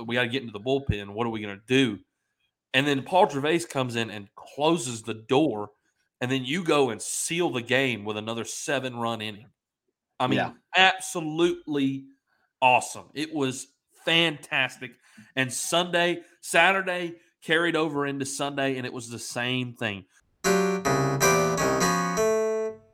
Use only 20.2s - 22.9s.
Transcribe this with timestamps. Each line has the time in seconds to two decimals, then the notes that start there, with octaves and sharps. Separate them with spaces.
20.45 F#3 D4 F4 G4
20.85 C2 C#3
21.21 E2 A#2 G4 B4 C5 D6
21.58 C2 D#3 C#4
21.81 F3 B3 C#4 F#4
22.17 A3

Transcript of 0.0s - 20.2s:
We got to get into the bullpen. What are we going to do? And then Paul Gervase comes in and closes the door, and then you go and seal the game with another seven run inning. I mean, Yeah. absolutely awesome. It was fantastic. And Sunday, Saturday carried over into Sunday, and it was the same thing.